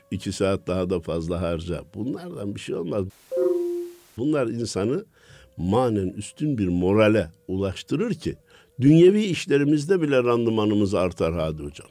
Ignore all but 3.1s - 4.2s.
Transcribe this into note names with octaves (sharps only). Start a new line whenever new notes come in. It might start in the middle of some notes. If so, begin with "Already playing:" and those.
C5
F#4
F4